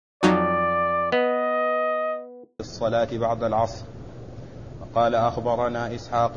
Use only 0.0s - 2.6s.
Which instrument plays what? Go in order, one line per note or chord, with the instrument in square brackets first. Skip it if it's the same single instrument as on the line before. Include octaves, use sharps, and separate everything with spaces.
[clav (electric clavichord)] F2 [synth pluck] F#3 D#4 F#4 [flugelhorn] D5
[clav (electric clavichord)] B3 [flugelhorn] D#5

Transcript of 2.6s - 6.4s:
الصلاة بعد العصر. قال أخبرنا إسحاق